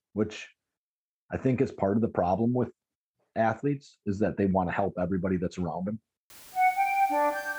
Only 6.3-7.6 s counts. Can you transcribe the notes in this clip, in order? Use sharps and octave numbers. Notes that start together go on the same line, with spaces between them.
F#5
G5
D4
G6